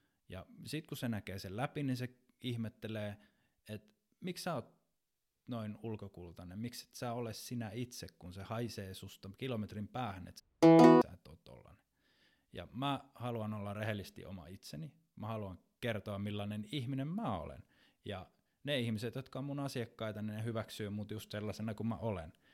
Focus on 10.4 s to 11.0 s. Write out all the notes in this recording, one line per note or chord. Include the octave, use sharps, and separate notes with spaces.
E3
B3 F#4